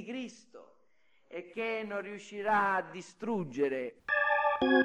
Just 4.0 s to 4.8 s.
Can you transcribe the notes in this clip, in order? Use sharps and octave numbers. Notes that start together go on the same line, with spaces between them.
D5 G#5 A5
C4 F#4 G#5 G#6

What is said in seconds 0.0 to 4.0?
Cristo e che non riuscirà a distruggere